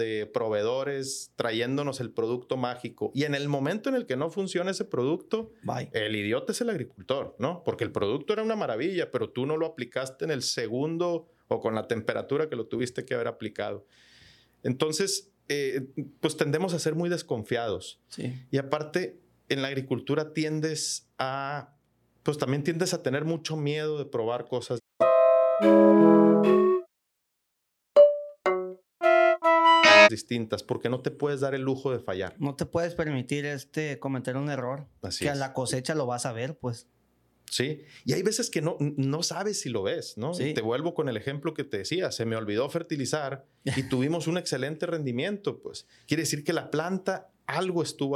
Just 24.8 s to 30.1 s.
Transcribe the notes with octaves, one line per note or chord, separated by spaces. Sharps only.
C5 D#5 E5
G#3 E4 C#5
E3
F#4
D5
F#3
F4 E5
E4 E5
B5
D#4 G#4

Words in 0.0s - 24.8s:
de proveedores trayéndonos el producto mágico y en el momento en el que no funciona ese producto, Bye. el idiota es el agricultor, ¿no? Porque el producto era una maravilla, pero tú no lo aplicaste en el segundo o con la temperatura que lo tuviste que haber aplicado. Entonces, eh, pues tendemos a ser muy desconfiados. Sí. Y aparte, en la agricultura tiendes a, pues también tiendes a tener mucho miedo de probar cosas